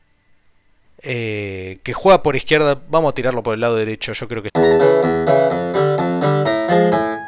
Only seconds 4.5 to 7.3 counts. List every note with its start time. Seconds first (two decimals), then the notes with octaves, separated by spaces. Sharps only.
4.55 E2 A5
4.63 A#5
4.71 A5
4.80 C#3 E3
5.03 E2
5.27 C#3 E3
5.50 F2
5.74 D3 G3
5.98 F2 A5
6.21 D3 G3
6.45 A2 A#5
6.68 F3 G#3 A5
6.92 A2 G#5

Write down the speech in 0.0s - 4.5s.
Eh, que juega por izquierda, vamos a tirarlo por el lado derecho, yo creo que